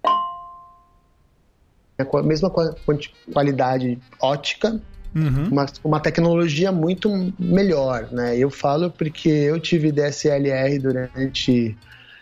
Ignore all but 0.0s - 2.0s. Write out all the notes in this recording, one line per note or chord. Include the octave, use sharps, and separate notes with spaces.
F5 C6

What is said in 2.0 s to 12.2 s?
a mesma qualidade ótica, uma, uma tecnologia muito melhor, né? Eu falo porque eu tive DSLR durante